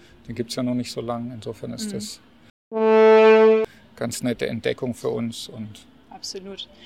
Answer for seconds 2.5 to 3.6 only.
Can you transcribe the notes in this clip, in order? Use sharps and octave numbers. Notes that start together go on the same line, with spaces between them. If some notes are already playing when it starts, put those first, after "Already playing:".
A3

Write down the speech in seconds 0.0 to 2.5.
den gibt es ja noch nicht so lange. Insofern ist mhm. das